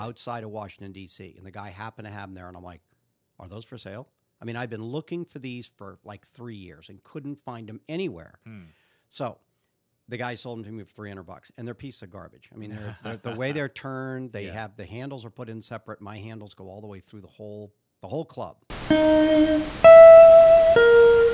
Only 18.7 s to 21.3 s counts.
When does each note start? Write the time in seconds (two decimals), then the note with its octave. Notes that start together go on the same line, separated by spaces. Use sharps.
18.90 D#4
19.84 E5
20.76 A#4